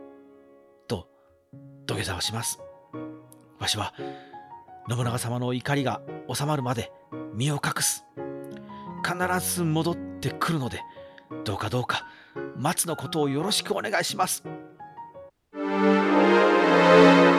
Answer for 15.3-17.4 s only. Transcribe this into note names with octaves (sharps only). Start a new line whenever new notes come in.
G3 D4 A4
D#4 F4 G#4 A#4 C5
F3 C#4 A4 B4 C5 D#5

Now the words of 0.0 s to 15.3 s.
と、土下座をします。わしは、信長様の怒りが収まるまで身を隠す。必ず戻ってくるので、どうかどうか、松のことをよろしくお願いします。